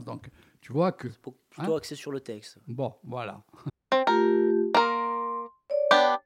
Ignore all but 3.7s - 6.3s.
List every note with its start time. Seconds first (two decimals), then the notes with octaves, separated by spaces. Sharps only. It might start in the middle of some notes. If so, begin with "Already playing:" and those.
3.92 C4
4.07 A3 F4 G4 A#4
4.74 A#3 A#4 C6
5.70 C#5 D5
5.91 B3 D4 G4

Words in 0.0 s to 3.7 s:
Donc, tu vois que. Plutôt Hein axé sur le texte. Bon, voilà.